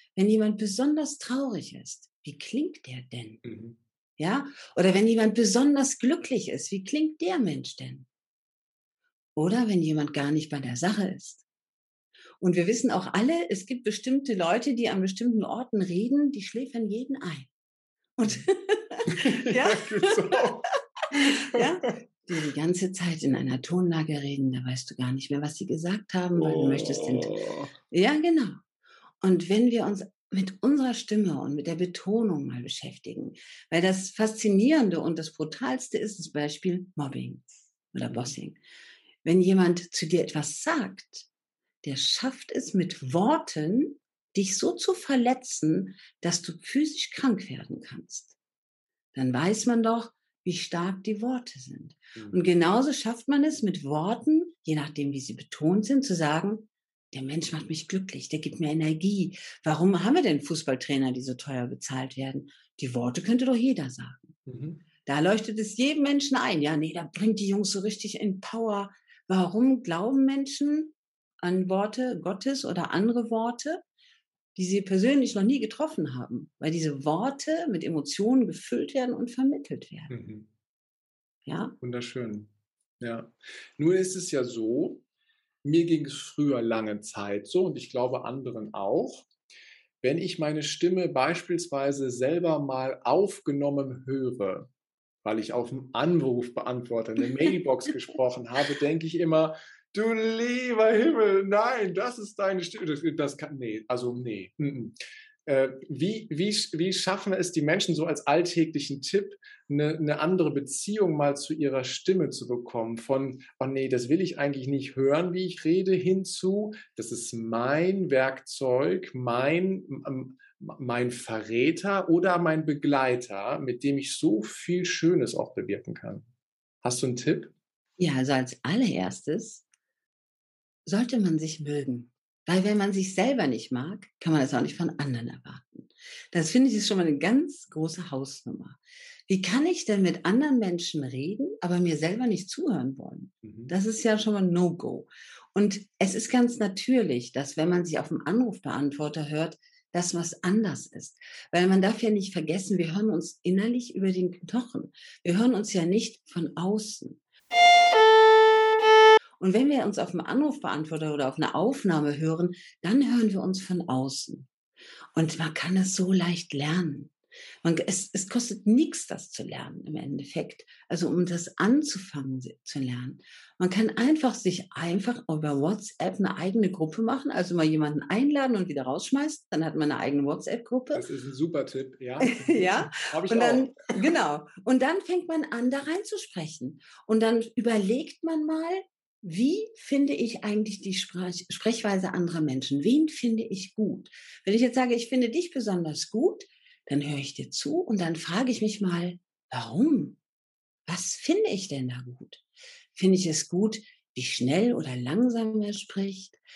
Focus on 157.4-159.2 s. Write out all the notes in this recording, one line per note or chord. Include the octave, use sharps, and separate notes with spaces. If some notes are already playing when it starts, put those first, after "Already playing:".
F5
A4
A4